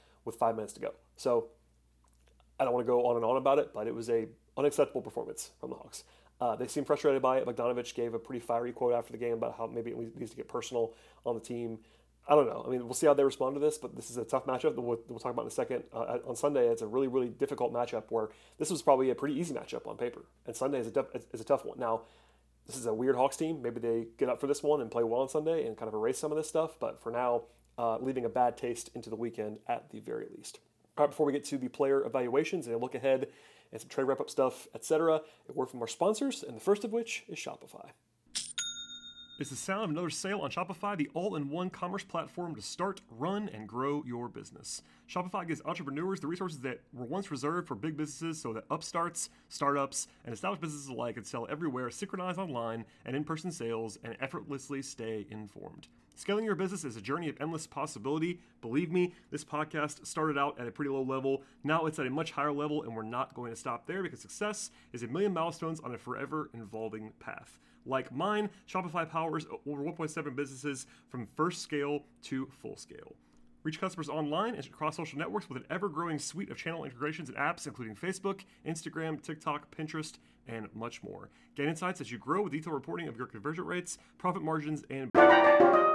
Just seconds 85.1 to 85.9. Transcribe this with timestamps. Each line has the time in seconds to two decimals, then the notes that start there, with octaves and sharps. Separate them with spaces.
85.15 E4 F4 A4 D5 F#5
85.29 D5 G5 A#5 B5
85.44 D5 A5
85.60 F4 G4 C#5
85.73 D#5